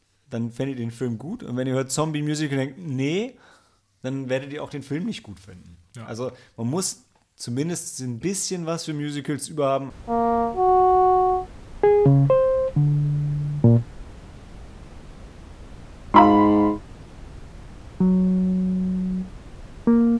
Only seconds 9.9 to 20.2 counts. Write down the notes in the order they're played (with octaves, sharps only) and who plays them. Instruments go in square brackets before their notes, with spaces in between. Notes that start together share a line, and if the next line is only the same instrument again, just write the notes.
[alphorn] A#3
F#4
[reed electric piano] G#4
C#3
C5
D3
A#2
[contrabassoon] G#2 [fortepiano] F5 B5 C6
[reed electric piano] F#3
A#3